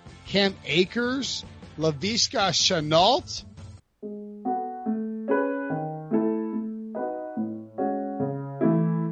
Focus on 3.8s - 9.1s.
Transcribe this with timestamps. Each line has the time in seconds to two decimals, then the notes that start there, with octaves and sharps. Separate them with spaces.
4.02 G#3
4.45 B3 F#4 A4
4.86 A3
5.28 C#4 G#4 B4
5.70 D#3
6.11 A3 E4 A4
6.53 A3
6.95 D#4 F#4 B4 D#5
7.37 A2
7.78 G#3 C#4 F#4
8.20 C#3
8.61 E3 A3 E4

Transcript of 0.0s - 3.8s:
Cam Akers, Laviska Shenault,